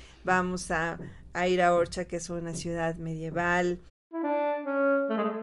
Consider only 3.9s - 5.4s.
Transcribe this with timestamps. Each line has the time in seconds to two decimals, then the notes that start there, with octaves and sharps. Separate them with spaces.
4.13 E4
4.23 D4
4.66 C#4
5.09 A3
5.17 G#3
5.24 A3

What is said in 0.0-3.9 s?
vamos a, ir a Orcha, que es una ciudad medieval.